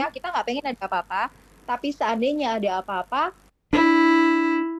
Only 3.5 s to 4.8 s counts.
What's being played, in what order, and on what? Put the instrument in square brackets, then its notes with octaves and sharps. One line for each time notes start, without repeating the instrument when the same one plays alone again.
[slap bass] D4 [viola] E4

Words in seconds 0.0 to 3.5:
ya, kita nggak pengen ada apa-apa, tapi seandainya ada apa-apa,